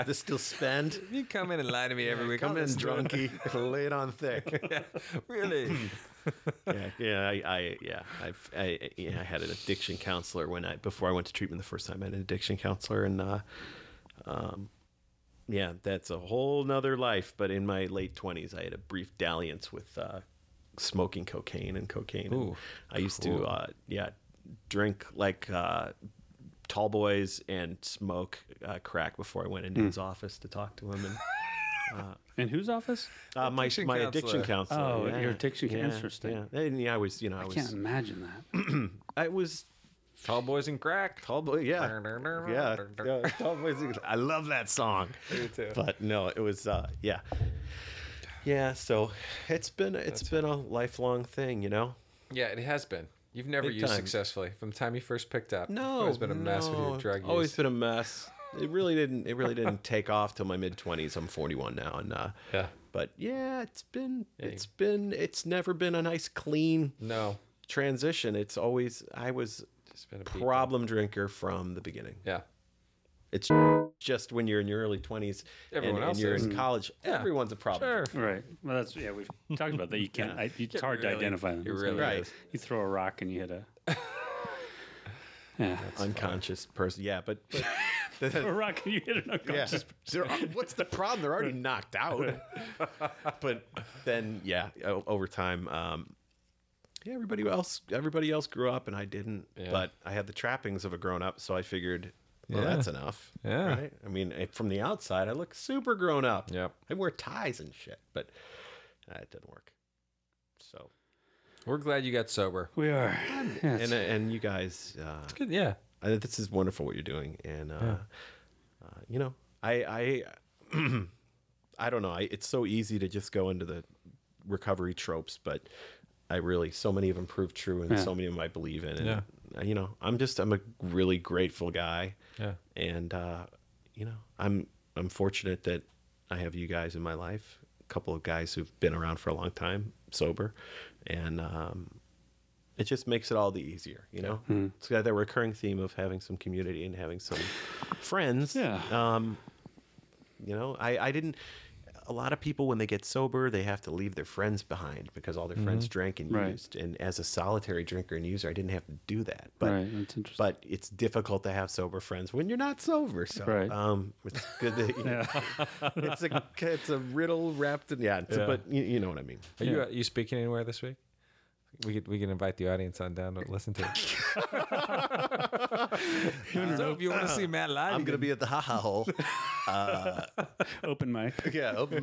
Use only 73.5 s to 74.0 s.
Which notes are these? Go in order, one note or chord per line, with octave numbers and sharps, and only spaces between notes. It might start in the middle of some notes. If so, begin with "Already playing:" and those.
Already playing: D#3 A#3 D#4 G#4 B4